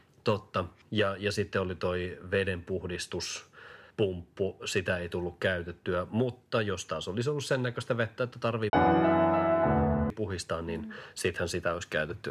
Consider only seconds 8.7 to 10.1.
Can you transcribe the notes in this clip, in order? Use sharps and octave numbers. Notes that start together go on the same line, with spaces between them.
F#2 E3 B3 D4 F#5
E5
E5
E1 D2 D3 B3 D4 F#5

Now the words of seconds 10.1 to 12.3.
puhistaa, niin mm. sittenhän sitä olisi käytetty.